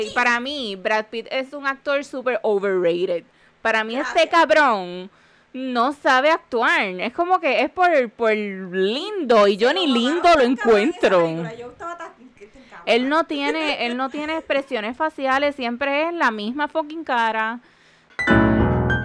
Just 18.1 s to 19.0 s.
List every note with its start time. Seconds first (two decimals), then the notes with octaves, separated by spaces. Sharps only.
18.19 B6
18.27 B1 A2 F#3 C#4 E4 F#6 A6
18.59 E1 E2 B2 F#3
18.90 G6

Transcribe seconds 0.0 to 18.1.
Y para mí, Brad Pitt es un actor súper overrated. Para mí, este Gracias. cabrón no sabe actuar. Es como que es por, por lindo. Y yo ni lindo lo encuentro. Él no tiene, él no tiene expresiones faciales, siempre es la misma fucking cara.